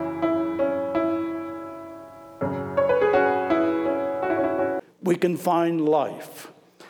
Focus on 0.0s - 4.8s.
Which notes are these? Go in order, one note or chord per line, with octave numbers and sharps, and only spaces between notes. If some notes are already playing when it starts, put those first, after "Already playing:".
Already playing: F#2 C#3 E3 E4
E4
C#4
E4
F#2 C#3 F#3
C#5
B4
G#4
C#4 F#4
E4
C#4
F#4
E4
C#4
E4
C#4 F#4